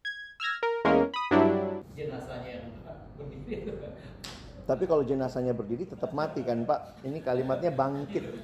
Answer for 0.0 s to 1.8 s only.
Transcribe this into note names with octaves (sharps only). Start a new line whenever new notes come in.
G#6
E6 F6 G#6 A#6
A#4
E2 G#3 A#3 C#4 A#4
B5 D#6
G2 F#3 G3 D4 E4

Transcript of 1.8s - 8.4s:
jenazahnya yang berdiri itu Tapi kalau jenazahnya berdiri tetap mati kan, Pak? Ini kalimatnya bangkit.